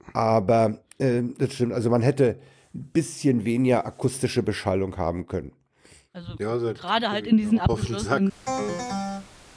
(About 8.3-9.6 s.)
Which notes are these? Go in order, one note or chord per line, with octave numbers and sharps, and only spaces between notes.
C4
G#2
F3
B3
G3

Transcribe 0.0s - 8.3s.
Aber äh, das stimmt. Also man hätte ein bisschen weniger akustische Beschallung haben können. Also ja, gerade halt in diesen abgeschlossenen...